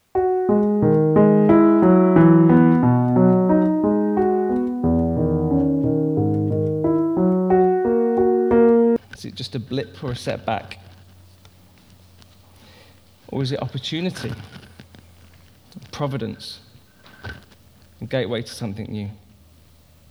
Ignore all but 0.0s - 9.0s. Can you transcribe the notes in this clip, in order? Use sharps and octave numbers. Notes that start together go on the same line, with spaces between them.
F#4
G#3
D#3
G#3
E4
F#3
E3
B3
B2
F#3
D#4
G#3
F#4
B3
E2
D#3
C#4
D#3
G#2
D#3
E4
F#3
F#4
A#3
F#4
A#3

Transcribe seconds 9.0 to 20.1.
Is it just a blip or a setback? Or is it opportunity, providence, a gateway to something new?